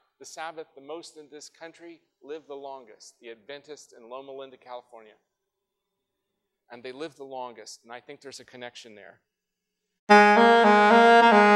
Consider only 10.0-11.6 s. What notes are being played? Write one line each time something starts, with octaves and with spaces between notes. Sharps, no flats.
G#3
A#3
G#3
A#3
A#3
G#3